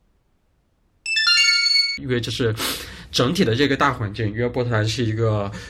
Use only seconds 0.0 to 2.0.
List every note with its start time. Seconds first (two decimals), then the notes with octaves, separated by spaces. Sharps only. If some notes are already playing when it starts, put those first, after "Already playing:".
1.06 E7
1.16 A6
1.27 F6
1.37 C#7